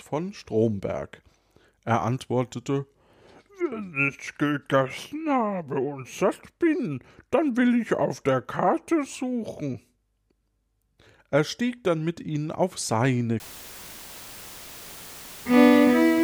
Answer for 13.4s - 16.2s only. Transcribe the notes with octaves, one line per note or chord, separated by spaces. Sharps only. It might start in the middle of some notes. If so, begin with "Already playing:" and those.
B3 D4
E4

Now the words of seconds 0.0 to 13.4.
von Stromberg. Er antwortete, wenn ich gegessen habe und satt bin, dann will ich auf der Karte suchen. Er stieg dann mit ihnen auf seine